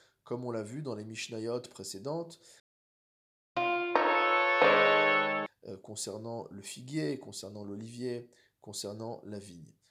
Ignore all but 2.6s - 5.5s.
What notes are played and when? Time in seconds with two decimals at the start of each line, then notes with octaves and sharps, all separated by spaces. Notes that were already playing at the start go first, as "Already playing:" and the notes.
3.57 F4
3.95 D#4 A4 B4 C#5
4.62 D#3 G#3 C5 D5